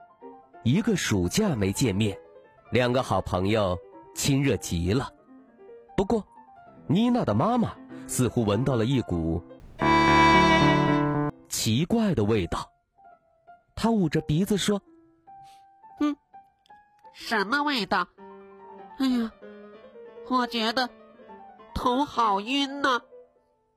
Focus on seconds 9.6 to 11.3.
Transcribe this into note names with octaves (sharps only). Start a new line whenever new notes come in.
D2 E4
D2
F#3
D3
D3
D3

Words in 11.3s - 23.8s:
奇怪的味道，他捂着鼻子说：“嗯，什么味道？哎呀，我觉得头好晕呐。”